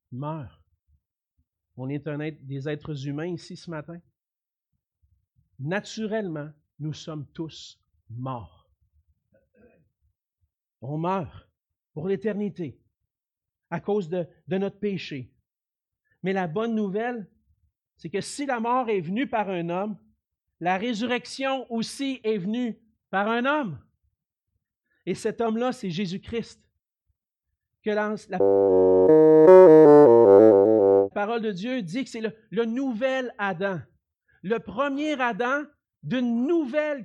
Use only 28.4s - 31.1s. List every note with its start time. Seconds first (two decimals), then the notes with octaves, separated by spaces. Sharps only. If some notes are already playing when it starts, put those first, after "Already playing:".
Already playing: G2
28.69 F#2
29.08 D#3
29.47 F#3
29.67 D#3
29.86 D3
30.06 A#2
30.25 G2
30.39 A2
30.51 G2
30.65 A2
30.79 G2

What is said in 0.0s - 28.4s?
meurent. On est un des êtres humains ici ce matin. Naturellement, nous sommes tous morts. On meurt pour l'éternité à cause de notre péché. Mais la bonne nouvelle, c'est que si la mort est venue par un homme, la résurrection aussi est venue par un homme. Et cet homme-là, c'est Jésus-Christ. Que la,